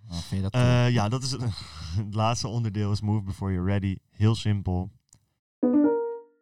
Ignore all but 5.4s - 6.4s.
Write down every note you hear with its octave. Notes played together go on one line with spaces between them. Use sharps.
B3
D4
A#4